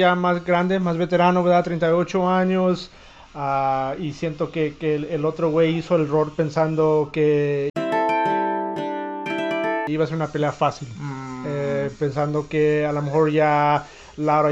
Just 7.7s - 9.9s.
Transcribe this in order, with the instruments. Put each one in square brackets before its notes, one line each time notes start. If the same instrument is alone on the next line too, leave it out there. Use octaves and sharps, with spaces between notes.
[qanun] G3 C4 E4 E5
A4
G5
G3 E4
G3 D4
G3 E4 G5
E5
D5
A4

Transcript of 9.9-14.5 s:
iba a ser una pelea fácil. Mm, Eh, pensando que a lo mejor ya Laura